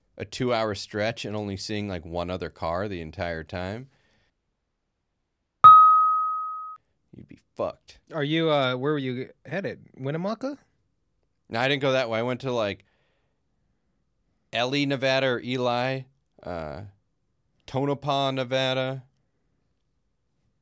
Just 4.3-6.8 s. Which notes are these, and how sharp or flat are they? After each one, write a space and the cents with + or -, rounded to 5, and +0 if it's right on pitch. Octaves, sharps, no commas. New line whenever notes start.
D#6 +25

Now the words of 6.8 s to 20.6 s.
You'd be fucked. Are you? Uh, where were you headed? Winnemucca? No, I didn't go that way. I went to like Ellie, Nevada, or Eli, uh, Tonopah, Nevada.